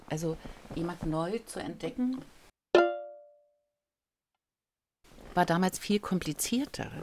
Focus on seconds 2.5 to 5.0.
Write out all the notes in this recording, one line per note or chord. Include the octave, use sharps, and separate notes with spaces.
F4 D5 E5 F5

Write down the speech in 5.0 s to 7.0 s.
war damals viel komplizierter.